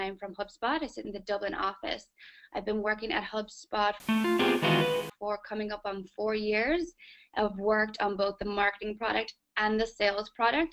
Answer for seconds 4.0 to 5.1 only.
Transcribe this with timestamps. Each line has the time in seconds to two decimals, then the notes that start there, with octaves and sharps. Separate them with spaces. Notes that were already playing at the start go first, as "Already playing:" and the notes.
4.09 A3
4.24 F4
4.39 B3 C4 F4 G4 G#4
4.62 D#3 E3 G#3 B3 F4 F#4
4.81 B4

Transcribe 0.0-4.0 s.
I'm from HubSpot. I sit in the Dublin office. I've been working at HubSpot